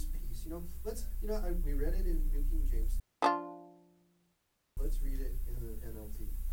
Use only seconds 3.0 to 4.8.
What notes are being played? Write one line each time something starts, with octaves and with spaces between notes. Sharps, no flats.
F3 D4 F4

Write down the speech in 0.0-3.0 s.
peace. You know, let's you know I, we read it in New King James.